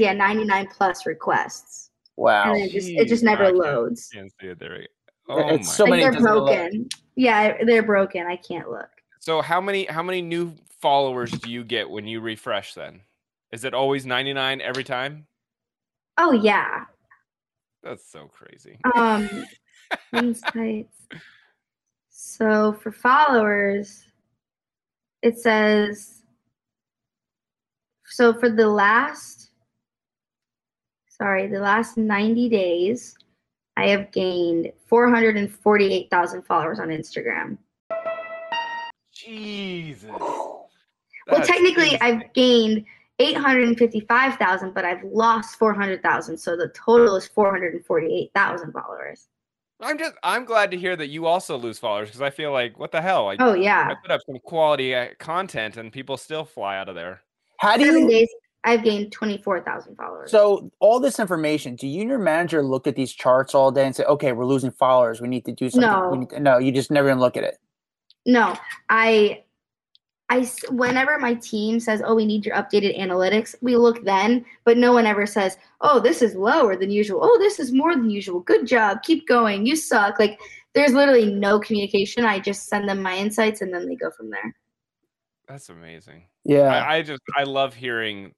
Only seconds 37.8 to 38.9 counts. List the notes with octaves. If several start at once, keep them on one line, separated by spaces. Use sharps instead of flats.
E5
E5
A#5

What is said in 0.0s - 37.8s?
yeah 99 plus requests, Wow. and then it just it just never I loads. Can't see it there. Oh It's my. so like many they're doesn't look. broken. Yeah, they're broken. I can't look. So how many how many new followers do you get when you refresh? Then is it always 99 every time? Oh yeah. That's so crazy. Um, insights. So for followers, it says. So for the last, sorry, the last ninety days, I have gained four hundred and forty-eight thousand followers on Instagram.